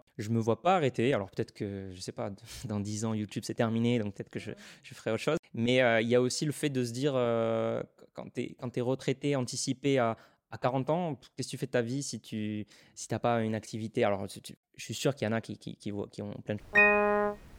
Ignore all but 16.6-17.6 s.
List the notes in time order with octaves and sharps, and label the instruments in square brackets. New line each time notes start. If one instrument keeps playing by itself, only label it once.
[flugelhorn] G#3 [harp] A#6 D#7